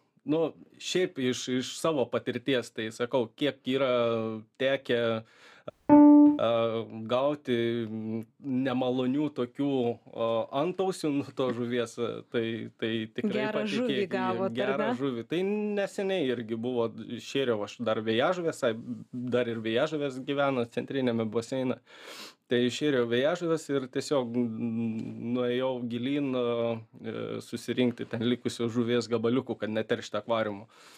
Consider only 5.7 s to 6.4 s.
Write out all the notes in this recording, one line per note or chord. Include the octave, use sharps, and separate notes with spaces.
D4